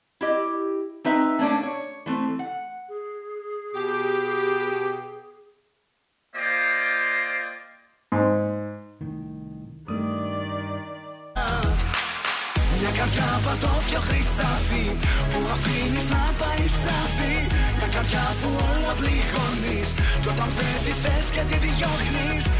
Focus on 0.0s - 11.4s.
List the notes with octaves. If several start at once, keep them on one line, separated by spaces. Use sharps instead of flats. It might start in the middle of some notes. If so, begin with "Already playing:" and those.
E4 G4 D#5
C4 D#4 B4 E5 A#5
A3 A#3 C#4 D4
C#5
E3 A3 C4
F#5
G#4
B2 G4
A#3 F4 C5 D5 D#5 G5
G#2
C2 A2 D#3
G2 D#3 A3 D5 D#6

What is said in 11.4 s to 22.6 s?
μια καρδιά πατώφιο χρυσάφι Που αφήνεις να πάει στραφή. Μια καρδιά που όλα πληγώνεις Κι όταν δεν τη θες και τη διώχνεις.